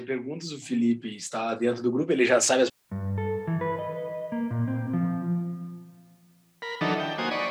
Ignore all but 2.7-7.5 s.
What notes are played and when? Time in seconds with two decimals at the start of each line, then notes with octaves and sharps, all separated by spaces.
2.91 G2
3.18 A4
3.47 E3
3.61 B4
3.79 D#5
4.32 A#3
4.51 A#2
4.68 C4
4.93 F3
6.62 A#4 B5
6.81 D#3 E3 F#3 D4 D#4 A4
7.00 G5
7.18 A#3 F#4 C5 G#5 D#6
7.31 D5 D#5 B5 C#6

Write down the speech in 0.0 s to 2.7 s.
perguntas, o Felipe está lá dentro do grupo, ele já sabe as